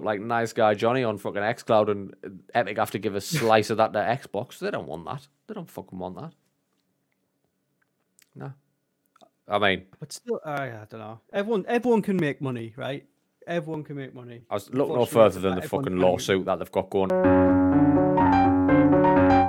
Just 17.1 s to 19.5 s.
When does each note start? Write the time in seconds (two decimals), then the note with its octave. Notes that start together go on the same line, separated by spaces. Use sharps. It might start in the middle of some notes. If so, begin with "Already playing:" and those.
Already playing: F#3
17.24 F#2
17.48 F#2
17.72 D3
17.96 F#3
18.17 A#5
18.20 F#2 A5
18.32 G5
18.45 F#2
18.68 D3 C5
18.92 F#3
19.04 A#5
19.16 F#2
19.30 G5